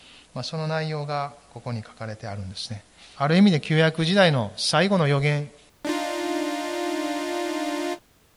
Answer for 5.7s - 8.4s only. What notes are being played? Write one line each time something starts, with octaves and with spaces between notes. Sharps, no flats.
D4 D#4 F4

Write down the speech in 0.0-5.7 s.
まあ、その内容がここに書かれてあるんですね。ある意味で旧約時代の最後の予言